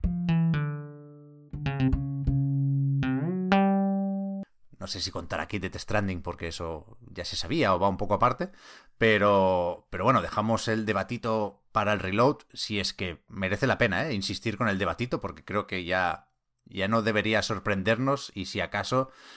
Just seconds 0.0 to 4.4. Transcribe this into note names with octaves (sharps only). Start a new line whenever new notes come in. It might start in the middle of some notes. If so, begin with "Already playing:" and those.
F3
E3
D3
D3
C#3
C3
C#3
C#3
C3
F#3
G3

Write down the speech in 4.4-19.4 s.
No sé si contar aquí Death Stranding porque eso ya se sabía o va un poco aparte. Pero, pero bueno, dejamos el debatito para el reload si es que merece la pena, ¿eh? Insistir con el debatito porque creo que ya, ya no debería sorprendernos y si acaso